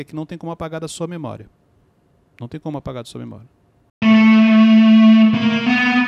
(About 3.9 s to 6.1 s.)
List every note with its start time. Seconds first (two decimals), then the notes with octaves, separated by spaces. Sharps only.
4.03 A3
5.34 A#3
5.66 B3